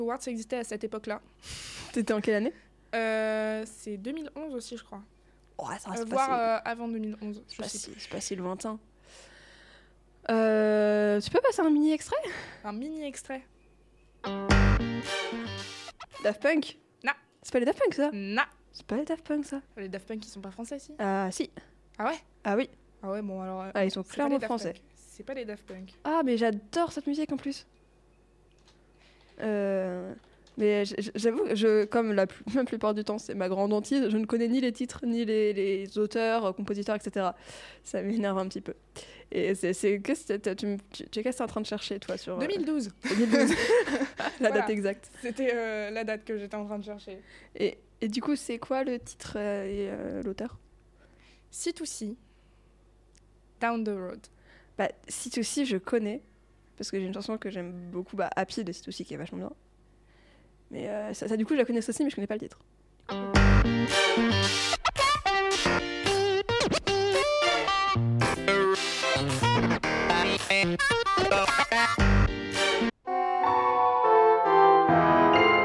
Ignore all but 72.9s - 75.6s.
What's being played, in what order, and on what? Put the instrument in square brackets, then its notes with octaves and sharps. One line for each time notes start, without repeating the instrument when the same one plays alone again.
[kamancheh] C4 [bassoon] F#4
[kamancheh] B4 [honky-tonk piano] A5 C#6
[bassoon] F3 [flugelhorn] A4
[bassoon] E3 [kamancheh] F4 C6 [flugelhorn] G4
[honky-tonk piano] E2 [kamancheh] G#3 D#5 [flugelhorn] E4 [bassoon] F4
[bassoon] C4 [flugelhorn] F4 [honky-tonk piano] A4 C7 F7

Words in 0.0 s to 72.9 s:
Awards ça existait à cette époque-là. T'étais en quelle année? Euh, c'est 2011 aussi, je crois. Oh, ça, Euh, c'est voire euh, avant 2011, je c'est pas si- c'est pas si lointain. Euh, tu peux passer un mini extrait? Un mini extrait. Daft Punk? Non. C'est pas les Daft Punk, ça? Na C'est pas les Daft Punk, ça Les Daft Punk, ils sont pas français, si Ah, si. Ah ouais Ah oui. Ah ouais, bon alors... euh, Ah, ils sont clairement français. C'est pas les Daft Punk. Ah, mais j'adore cette musique en plus. Euh, mais j'avoue, je, comme la, plus- la plupart du temps, c'est ma grande hantise, je ne connais ni les titres, ni les, les auteurs, euh, compositeurs, etc. Ça m'énerve un petit peu. Et c'est. Qu'est-ce que tu, t'es en train de chercher, toi, sur. euh, 2012 2012. La Voilà. date exacte. C'était euh, la date que j'étais en train de chercher. Et, et du coup, c'est quoi le titre euh, et euh, l'auteur? C2C, Down the Road. Bah, C2C, je connais, parce que j'ai une chanson que j'aime beaucoup, bah, Happy de C2C qui est vachement bien. Mais euh, ça, ça, du coup, je la connais aussi, mais je connais pas le titre.